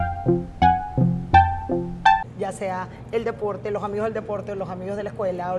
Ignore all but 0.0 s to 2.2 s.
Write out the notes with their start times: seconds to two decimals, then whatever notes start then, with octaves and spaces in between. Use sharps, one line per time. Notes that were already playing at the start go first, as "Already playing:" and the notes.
Already playing: F2 F5 G5
0.26 C3 F3
0.62 F2 F#5 G#5
0.98 C3 F3
1.33 F2 G5 A5
1.69 C3 F3
2.05 G5 A5